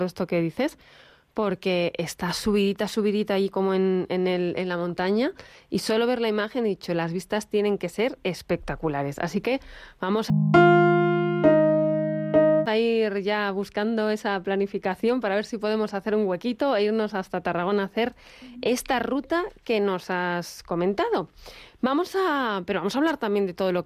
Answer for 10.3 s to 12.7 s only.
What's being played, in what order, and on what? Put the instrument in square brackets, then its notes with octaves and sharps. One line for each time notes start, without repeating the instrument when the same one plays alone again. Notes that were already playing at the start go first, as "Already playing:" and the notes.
Already playing: [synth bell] D#3 G#3
[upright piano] F4
D#4
D#4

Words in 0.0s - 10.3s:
esto que dices porque está subidita, subidita ahí como en, en, el- en la montaña y solo ver la imagen he dicho, las vistas tienen que ser espectaculares. Así que vamos